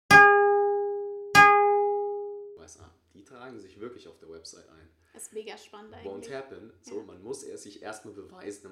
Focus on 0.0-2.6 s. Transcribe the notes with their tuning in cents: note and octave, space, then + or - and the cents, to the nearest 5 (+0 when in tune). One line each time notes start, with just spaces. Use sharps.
G#4 -35
G#4 -25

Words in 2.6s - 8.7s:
weiß, ah, die tragen sich wirklich auf der Website ein. Das ist mega spannend eigentlich. Won't happen. So, ja. man muss er sich erstmal beweisen